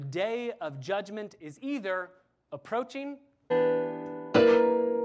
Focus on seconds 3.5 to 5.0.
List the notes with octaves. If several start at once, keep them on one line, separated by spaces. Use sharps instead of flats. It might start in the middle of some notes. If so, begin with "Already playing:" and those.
Already playing: E3 B3 D4 G4 B4
A#3 E4 A#4 B4 D5